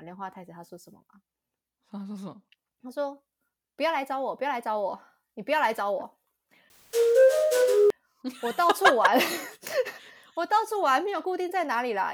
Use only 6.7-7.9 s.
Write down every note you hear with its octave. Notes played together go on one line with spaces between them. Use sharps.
A#4
C5
D#5
B4
G#4